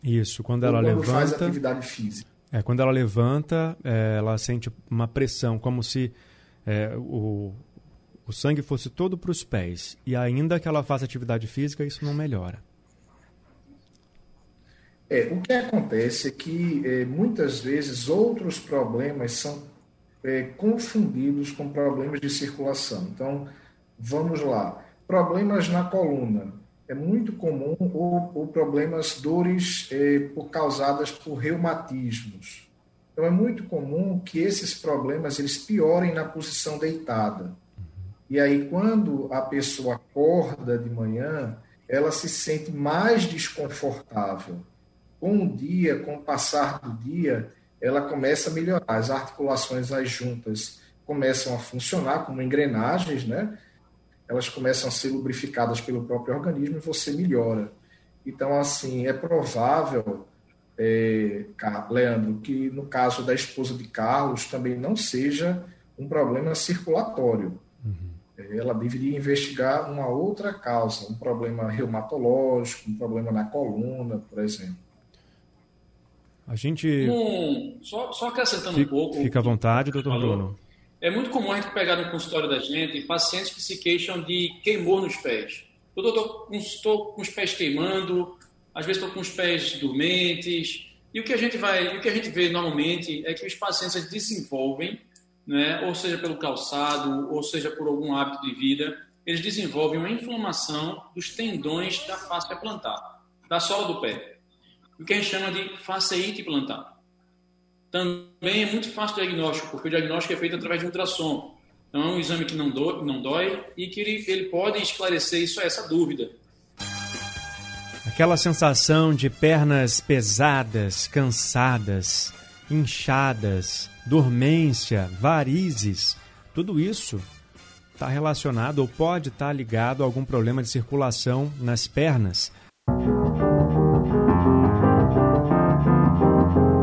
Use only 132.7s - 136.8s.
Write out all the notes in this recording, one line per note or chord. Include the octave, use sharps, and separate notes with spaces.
B1
B2 G#3 B3
D#2
D3 G3 D4
D#2
D#3 G3
B1
B2 G#3
F2
C3 G3
G#2
D#3 G3 C4 G4
C2
C3 G3 D4 G4
D3
F3 C4 D#4
D2
D3 F3 B3
F2
D#3 G3 C4 D#4
F2
C3 D#3 G#3 C4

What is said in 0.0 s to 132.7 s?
Isso, quando ela quando levanta. faz atividade física. É, quando ela levanta, é, ela sente uma pressão, como se é, o, o sangue fosse todo para os pés. E ainda que ela faça atividade física, isso não melhora. É, o que acontece é que é, muitas vezes outros problemas são é, confundidos com problemas de circulação. Então, vamos lá. Problemas na coluna é muito comum ou, ou problemas, dores eh, por, causadas por reumatismos. Então é muito comum que esses problemas eles piorem na posição deitada. E aí quando a pessoa acorda de manhã, ela se sente mais desconfortável. Com o dia, com o passar do dia, ela começa a melhorar. As articulações, as juntas começam a funcionar como engrenagens, né? Elas começam a ser lubrificadas pelo próprio organismo e você melhora. Então, assim, é provável, é, Leandro, que no caso da esposa de Carlos também não seja um problema circulatório. Uhum. Ela deveria investigar uma outra causa, um problema reumatológico, um problema na coluna, por exemplo. A gente. Um, só, só acrescentando fica, um pouco. Fica à vontade, doutor Bruno. É muito comum a gente pegar no consultório da gente pacientes que se queixam de queimor nos pés. Eu estou com os pés queimando, às vezes estou com os pés dormentes. E o que a gente vai, o que a gente vê normalmente é que os pacientes desenvolvem, né, ou seja pelo calçado, ou seja por algum hábito de vida, eles desenvolvem uma inflamação dos tendões da face plantar, da sola do pé. O que a gente chama de faceite plantar também é muito fácil o diagnóstico, porque o diagnóstico é feito através de ultrassom. Então é um exame que não, do, não dói e que ele, ele pode esclarecer isso, essa dúvida. Aquela sensação de pernas pesadas, cansadas, inchadas, dormência, varizes, tudo isso está relacionado ou pode estar tá ligado a algum problema de circulação nas pernas.